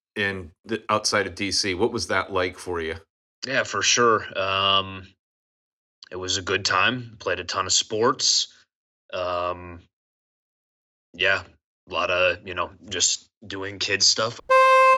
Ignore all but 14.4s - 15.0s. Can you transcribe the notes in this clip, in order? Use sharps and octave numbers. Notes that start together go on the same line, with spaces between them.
C5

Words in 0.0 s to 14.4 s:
in the outside of DC? What was that like for you? Yeah, for sure. Um, it was a good time. Played a ton of sports. Um, yeah, a lot of you know just doing kid stuff.